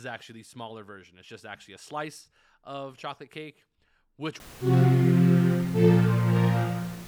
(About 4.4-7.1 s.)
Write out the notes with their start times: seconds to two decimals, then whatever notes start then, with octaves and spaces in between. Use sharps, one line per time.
4.60 C3 F3 F#4
5.72 A#2 F3 A4
6.28 A#4